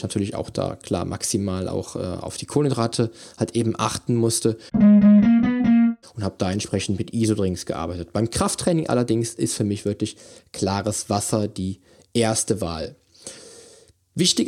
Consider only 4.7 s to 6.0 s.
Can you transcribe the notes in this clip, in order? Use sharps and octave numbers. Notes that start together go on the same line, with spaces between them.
A#3
G#3
G#3
A#3
B3
A#3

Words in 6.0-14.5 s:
und habe da entsprechend mit Isodrinks gearbeitet. Beim Krafttraining allerdings ist für mich wirklich klares Wasser die erste Wahl. Wichtig